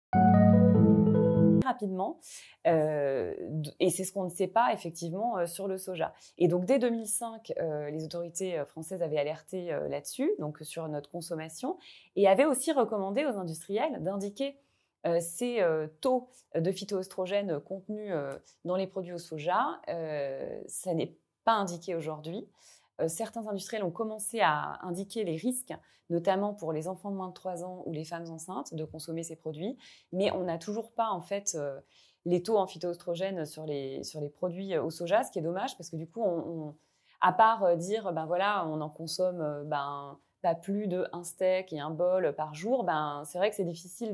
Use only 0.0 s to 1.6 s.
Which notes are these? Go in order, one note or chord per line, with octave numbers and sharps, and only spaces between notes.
G#2 F#3 A3 F#5
D#5
B4
A2 E3 G#3 A4
A4
B4
A2 E3 G#3